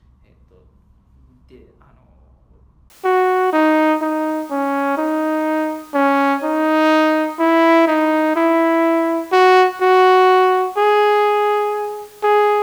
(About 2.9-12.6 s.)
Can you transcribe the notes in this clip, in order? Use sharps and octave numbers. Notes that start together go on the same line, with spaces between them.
F#4
D#4
D#4
C#4
D#4
C#4
D#4
E4
D#4
E4
F#4
F#4
G#4
G#4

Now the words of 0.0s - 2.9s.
えっと、であの